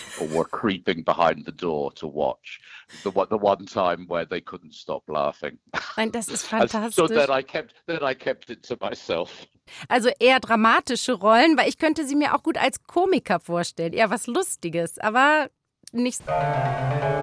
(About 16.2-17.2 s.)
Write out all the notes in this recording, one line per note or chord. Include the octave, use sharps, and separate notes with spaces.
D#3 C#5 F5 A5
D3
C3
B2
C3
D3
D3 G#4 C#5 E5 G#5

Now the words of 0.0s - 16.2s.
were creeping behind the door to watch the one the one time where they couldn't stop laughing. Nein, das ist And so fantastisch. then I kept then I kept it to myself. Also eher dramatische Rollen, weil ich könnte sie mir auch gut als Komiker vorstellen. Eher was Lustiges, aber nicht